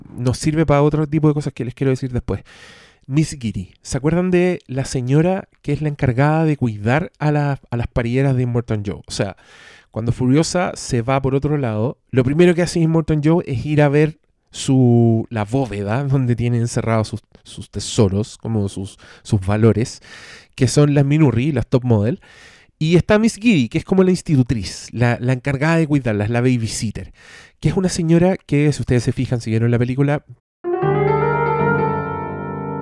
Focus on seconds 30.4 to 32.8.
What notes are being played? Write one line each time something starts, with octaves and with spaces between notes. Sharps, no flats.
F4
F#4
D2 D3 G3 G4
G#4
A4
A#4
A#4
A4
G1 F#2 C#3 A#4
A4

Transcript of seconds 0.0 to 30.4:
nos sirve para otro tipo de cosas que les quiero decir después. Miss Giri. ¿Se acuerdan de la señora que es la encargada de cuidar a, a las parilleras de Immortal Joe? O sea, cuando Furiosa se va por otro lado, lo primero que hace Immortal Joe es ir a ver su, la bóveda donde tiene encerrados sus, tesoros, como sus, sus valores, que son las Minurri, las top model. Y está Miss Giddy, que es como la institutriz, la, encargada de cuidarlas, la babysitter, que es una señora que, si ustedes se fijan, si vieron la película,